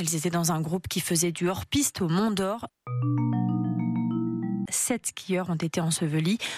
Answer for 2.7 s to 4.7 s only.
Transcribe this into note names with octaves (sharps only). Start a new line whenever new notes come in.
B2
D4
A#3
F#3
D#4
F3
A#3
A#3
E4
G3
G3